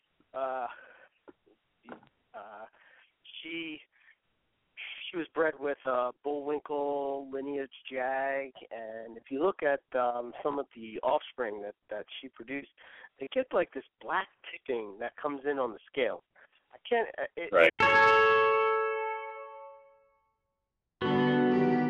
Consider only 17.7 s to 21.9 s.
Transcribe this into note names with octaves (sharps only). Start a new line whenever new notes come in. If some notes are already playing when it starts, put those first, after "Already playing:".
A4 C#5
D3 G3 B3 F#4 A4
D#3 F#3 G4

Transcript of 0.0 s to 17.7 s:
Uh uh she she was bred with uh Bullwinkle lineage jag and if you look at um some of the offspring that that she produced, they get like this black tipping that comes in on the scale. I can't it, Right.